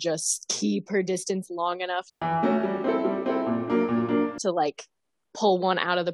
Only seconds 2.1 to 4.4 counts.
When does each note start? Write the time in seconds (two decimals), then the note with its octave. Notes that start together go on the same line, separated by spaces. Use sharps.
2.21 E3
2.43 A3 C#4 F#4
2.63 G3
2.84 C4 E4 A4
3.05 G3
3.26 C4 E4 A4
3.46 A#2
3.67 F#3 A#3 D4
3.89 A#2
4.09 F#3 A#3 D4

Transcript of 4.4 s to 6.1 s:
to like pull one out of the